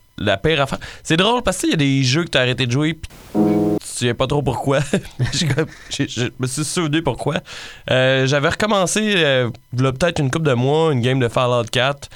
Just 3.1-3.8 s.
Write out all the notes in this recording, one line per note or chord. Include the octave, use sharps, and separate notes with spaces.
G#2 E3 G#3